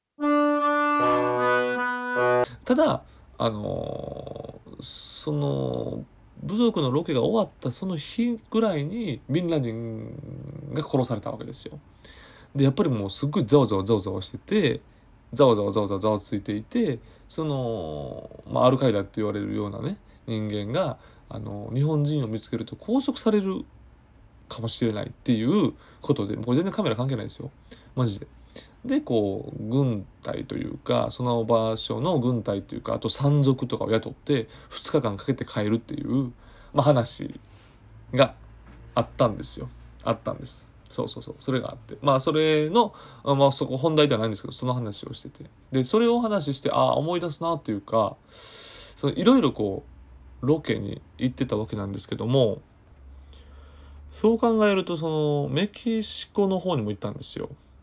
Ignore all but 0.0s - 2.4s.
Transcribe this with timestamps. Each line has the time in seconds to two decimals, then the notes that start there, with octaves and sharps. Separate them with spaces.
0.20 D4
0.60 D4
0.99 B2
1.38 B3
1.77 B3
2.16 B2